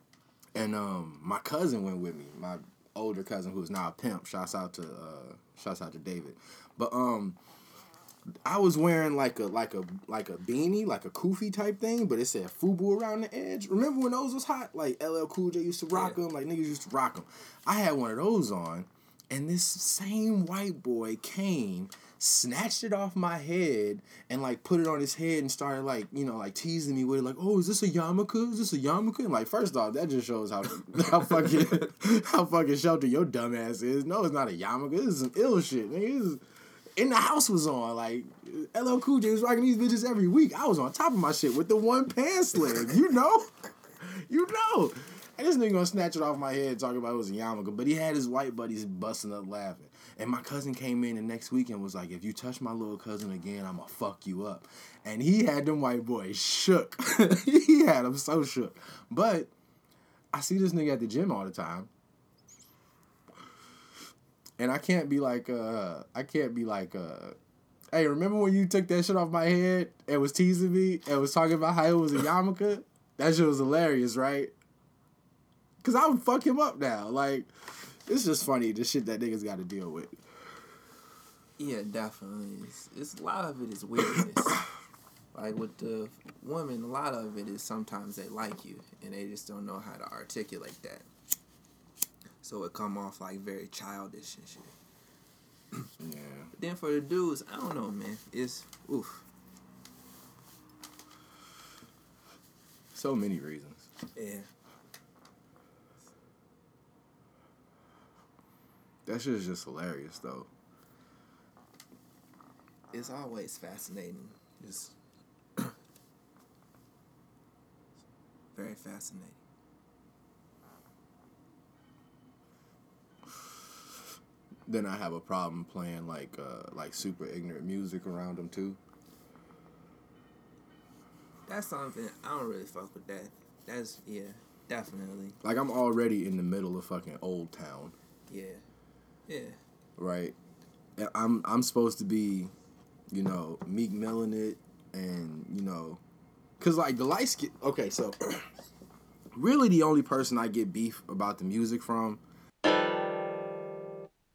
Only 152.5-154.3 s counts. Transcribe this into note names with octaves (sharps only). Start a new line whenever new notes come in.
D#3 F3 G3 A4 B4